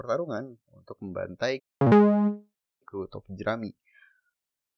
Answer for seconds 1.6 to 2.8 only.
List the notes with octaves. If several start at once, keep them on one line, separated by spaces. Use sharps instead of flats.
C#3
A#2
G#3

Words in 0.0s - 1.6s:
pertarungan untuk membantai